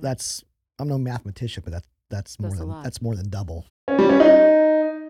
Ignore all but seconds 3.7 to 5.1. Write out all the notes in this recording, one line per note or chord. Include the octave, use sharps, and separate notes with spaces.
C#4
G3
C#4
D#4